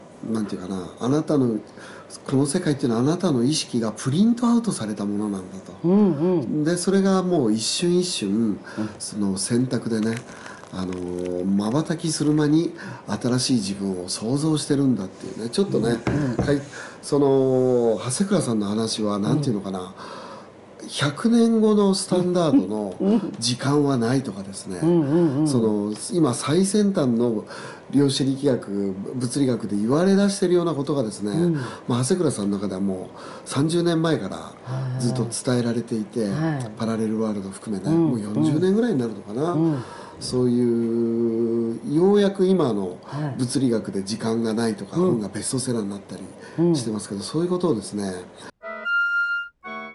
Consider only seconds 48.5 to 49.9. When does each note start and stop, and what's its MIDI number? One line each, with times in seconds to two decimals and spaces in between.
48.63 48.85 56
48.63 48.85 57
48.63 48.85 70
48.63 48.85 71
48.63 48.85 75
48.63 48.85 76
48.85 49.43 89
49.65 49.88 39
49.65 49.88 57
49.65 49.88 64
49.65 49.88 78
49.65 49.88 85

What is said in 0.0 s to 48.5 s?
なんていうかなあなたのこの世界っていうのはあなたの意識がプリントアウトされたものなんだと。うんうん。でそれがもう一瞬一瞬、その選択でねあのまばたきする間に新しい自分を想像してるんだっていうね。ちょっとね、はい、その長谷倉さんの話はなんていうのかな、100年後のスタンダードの時間はないとかですね、その今最先端の 量子力学物理学で言われ出してるようなことがですね、まあ、長谷倉さんの中ではもう30年前からずっと伝えられていて、はい。パラレルワールド含めね、もう40年ぐらいになるのかな、そういうようやく今のはい物理学で時間がないとか、本がベストセラーになったりしてますけど、そういうことをですね